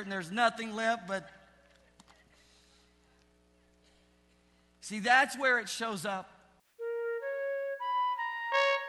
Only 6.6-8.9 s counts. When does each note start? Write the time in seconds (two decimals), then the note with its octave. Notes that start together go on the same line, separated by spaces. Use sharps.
6.79 A#4
7.21 C#5
7.80 B5
8.17 A#5
8.52 C#5